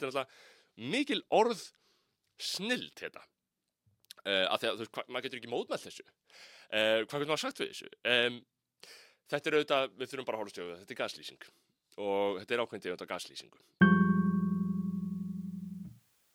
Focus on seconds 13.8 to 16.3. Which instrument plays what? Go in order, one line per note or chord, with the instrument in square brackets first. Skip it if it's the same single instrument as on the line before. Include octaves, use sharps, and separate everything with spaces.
[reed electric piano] F#2 F3 G3 G#3 C#6 G6